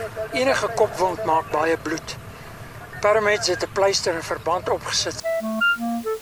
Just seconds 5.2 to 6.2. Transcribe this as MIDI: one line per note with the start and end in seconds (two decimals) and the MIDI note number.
5.24 5.40 76
5.42 5.60 57
5.61 5.73 89
5.78 5.99 58
6.05 6.14 69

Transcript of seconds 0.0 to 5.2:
Enige kopwond maak baie bloed. Paramedics het 'n pleister en verband opgesit.